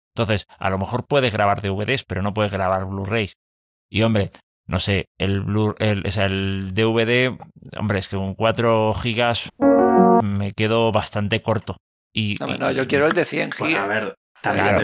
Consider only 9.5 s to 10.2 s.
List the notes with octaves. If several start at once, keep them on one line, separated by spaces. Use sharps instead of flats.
A#3 C#4
F#4
F#3